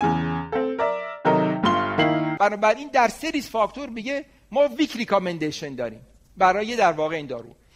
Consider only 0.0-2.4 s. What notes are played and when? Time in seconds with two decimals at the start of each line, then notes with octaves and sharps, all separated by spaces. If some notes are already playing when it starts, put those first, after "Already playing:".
0.01 E2 C#3 G#5
0.52 C4 A4
0.78 A#4 D5 E5
1.25 C3 D#3 F#3 D#4 A4 A#4
1.63 G1 G2 F4 C6 G7
1.98 D#3 A#3 D#4 E4 C7 F#7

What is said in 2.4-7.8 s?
بنابراین در سه risk factor میگه ما weak recommendation داریم برای در واقع این دارو.